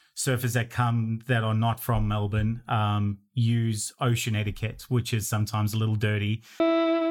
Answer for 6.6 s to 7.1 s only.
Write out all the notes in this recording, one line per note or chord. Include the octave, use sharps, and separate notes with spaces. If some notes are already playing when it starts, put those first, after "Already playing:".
Already playing: E4